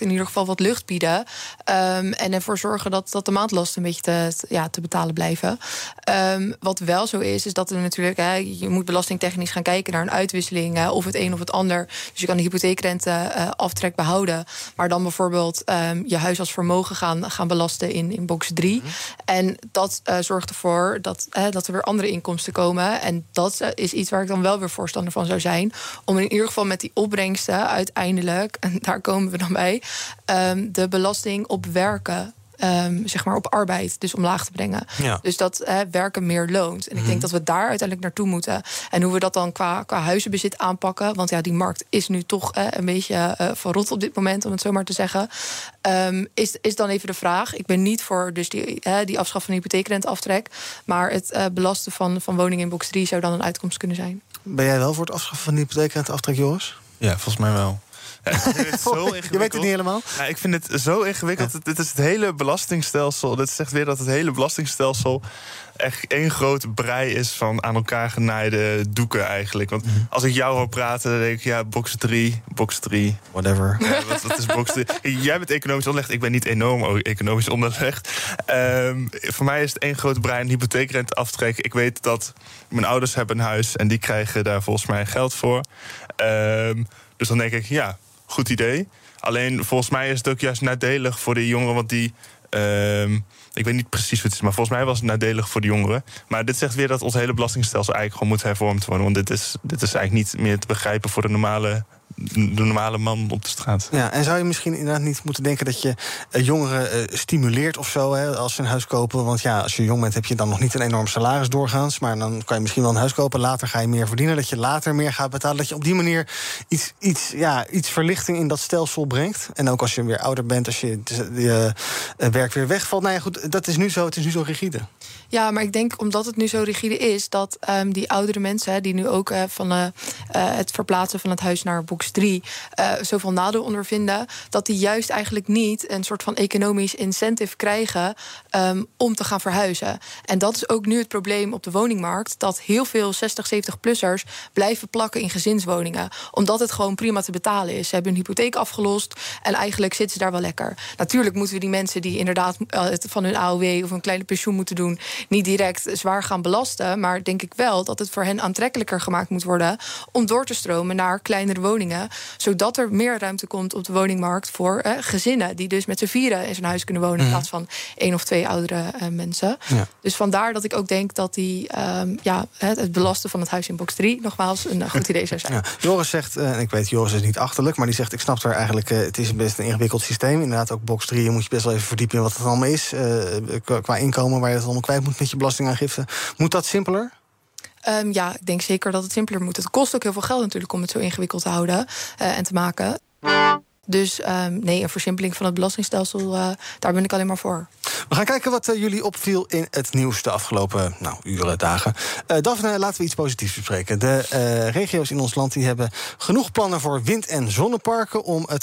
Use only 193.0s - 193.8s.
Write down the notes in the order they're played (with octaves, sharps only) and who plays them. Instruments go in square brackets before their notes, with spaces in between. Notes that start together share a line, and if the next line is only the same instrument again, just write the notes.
[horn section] D3 G3 D4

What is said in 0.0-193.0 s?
in ieder geval wat lucht bieden. Um, en ervoor zorgen dat, dat de maandlasten een beetje te, ja, te betalen blijven. Um, wat wel zo is, is dat er natuurlijk... He, je moet belastingtechnisch gaan kijken naar een uitwisseling... He, of het een of het ander. Dus je kan de hypotheekrenteaftrek uh, behouden... maar dan bijvoorbeeld je huis als vermogen gaan, gaan belasten in, in box 3. Mm-hmm. En dat... Uh, zorgt ervoor dat, hè, dat er weer andere inkomsten komen. En dat is iets waar ik dan wel weer voorstander van zou zijn. Om in ieder geval met die opbrengsten uiteindelijk, en daar komen we dan bij, um, de belasting op werken Um, zeg maar op arbeid dus omlaag te brengen. Ja. Dus dat hè, werken meer loont. En ik denk Mhm. dat we daar uiteindelijk naartoe moeten. En hoe we dat dan qua, qua huizenbezit aanpakken. Want ja, die markt is nu toch eh, een beetje uh, verrot op dit moment, om het zo maar te zeggen. Um, is, is dan even de vraag. Ik ben niet voor dus die, hè, die afschaf van de hypotheekrenteaftrek. Maar het uh, belasten van, van woningen in box 3 zou dan een uitkomst kunnen zijn. Ben jij wel voor het afschaffen van de hypotheekrenteaftrek, Joris? Ja, volgens mij wel. Ja, het zo je weet het niet helemaal? Ja, ik vind het zo ingewikkeld. Ja. Dit is het hele belastingstelsel. Dit zegt weer dat het hele belastingstelsel echt één grote brei is van aan elkaar genaaide doeken eigenlijk. Want mm-hmm. als ik jou hoor praten, dan denk ik, ja, box 3, box 3. Whatever. Ja, wat, wat is box 3? Jij bent economisch onderlegd, ik ben niet enorm economisch onderlegd. Um, voor mij is het één grote brei een hypotheekrente aftrekken. Ik weet dat mijn ouders hebben een huis en die krijgen daar volgens mij geld voor. Um, dus dan denk ik, ja, goed idee. Alleen volgens mij is het ook juist nadelig voor de jongeren, want die. Uh, ik weet niet precies wat het is, maar volgens mij was het nadelig voor de jongeren. Maar dit zegt weer dat ons hele belastingstelsel eigenlijk gewoon moet hervormd worden. Want dit is, dit is eigenlijk niet meer te begrijpen voor de normale, de normale man op de straat. Ja, en zou je misschien inderdaad niet moeten denken dat je uh, jongeren uh, stimuleert of zo hè, als ze een huis kopen? Want ja, als je jong bent heb je dan nog niet een enorm salaris doorgaans. Maar dan kan je misschien wel een huis kopen. Later ga je meer verdienen. Dat je later meer gaat betalen. Dat je op die manier iets, iets, ja, iets verlichting in dat stelsel brengt. En ook als je weer ouder bent, als je, je uh, werk weer wegvalt. Nou ja, goed, dat is nu zo. Het is nu zo rigide. Ja, maar ik denk omdat het nu zo rigide is, dat um, die oudere mensen, die nu ook uh, van uh, uh, het verplaatsen van het huis naar box 3 zoveel nadeel ondervinden, dat die juist eigenlijk niet een soort van economisch incentive krijgen um, om te gaan verhuizen. En dat is ook nu het probleem op de woningmarkt, dat heel veel 60, 70-plussers blijven plakken in gezinswoningen, omdat het gewoon prima te betalen is. Ze hebben hun hypotheek afgelost en eigenlijk zitten ze daar wel lekker. Natuurlijk moeten we die mensen die inderdaad van hun AOW of een kleine pensioen moeten doen, niet direct zwaar gaan belasten. Maar denk ik wel dat het voor hen aantrekkelijker gemaakt moet worden om door te stromen naar kleinere woningen. Zodat er meer ruimte komt op de woningmarkt voor eh, gezinnen. Die dus met z'n vieren in zijn huis kunnen wonen. Mm. In plaats van één of twee oudere uh, mensen. Ja. Dus vandaar dat ik ook denk dat die, um, ja, het, belasten van het huis in box 3 nogmaals een goed idee zou zijn. Ja. Joris zegt, en uh, ik weet, Joris is niet achterlijk, maar die zegt: Ik snap er eigenlijk, het is best een ingewikkeld systeem. Inderdaad, ook box 3 je moet je best wel even verdiepen in wat het allemaal is. qua inkomen waar je het allemaal kwijt moet met je belastingaangifte. Moet dat simpeler? Ehm, ja, ik denk zeker dat het simpeler moet. Het kost ook heel veel geld natuurlijk om het zo ingewikkeld te houden uh, en te maken.